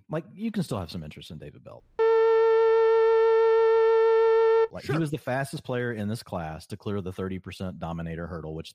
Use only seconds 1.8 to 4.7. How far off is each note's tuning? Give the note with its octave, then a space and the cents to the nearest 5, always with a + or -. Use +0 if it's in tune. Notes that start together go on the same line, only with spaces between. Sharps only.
A4 +40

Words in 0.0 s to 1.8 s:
like you can still have some interest in David Bell.